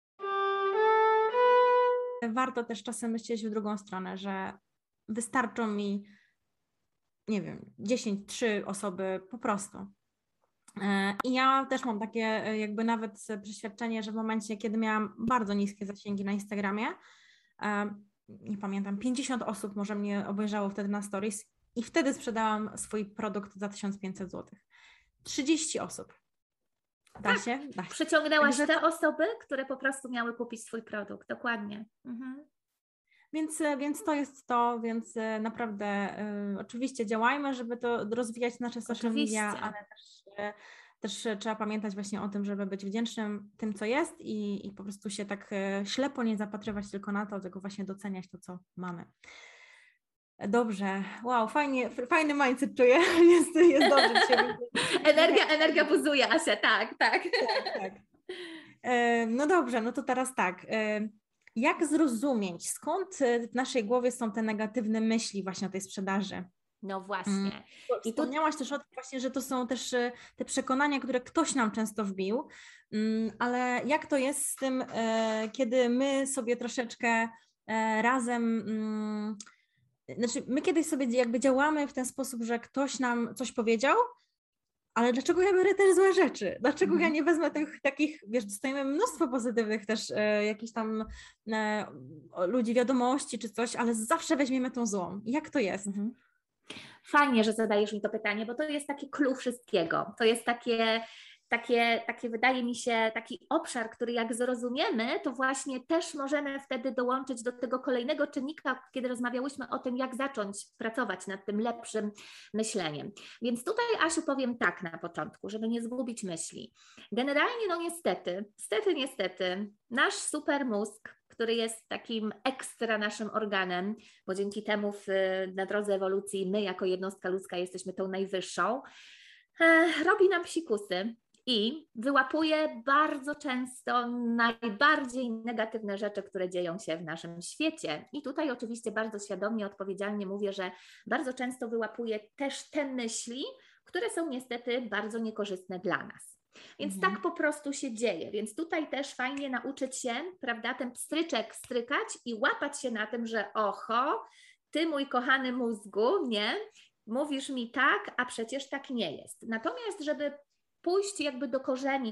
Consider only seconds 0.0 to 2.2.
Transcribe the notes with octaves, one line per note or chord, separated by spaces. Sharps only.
G4
A4
B4